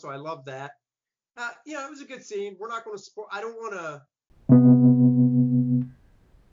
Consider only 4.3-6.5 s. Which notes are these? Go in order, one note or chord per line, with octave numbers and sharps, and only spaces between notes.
C3 B3